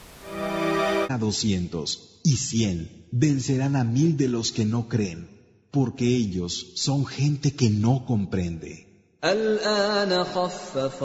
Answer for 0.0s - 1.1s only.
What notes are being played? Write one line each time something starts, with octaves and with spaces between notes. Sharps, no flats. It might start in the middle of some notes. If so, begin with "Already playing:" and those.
E3 G3 D#5 D6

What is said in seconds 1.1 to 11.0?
a doscientos, y cien vencerán a mil de los que no creen, Porque ellos son gente que no comprende. الآن خفف